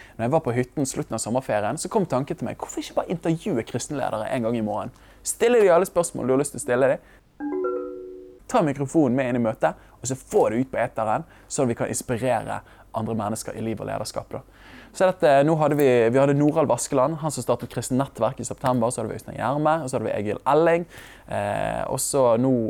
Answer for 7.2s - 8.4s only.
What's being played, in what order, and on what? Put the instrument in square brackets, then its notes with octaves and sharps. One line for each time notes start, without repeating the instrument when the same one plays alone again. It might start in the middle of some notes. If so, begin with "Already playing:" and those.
[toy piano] D4
F#4
B4
A#4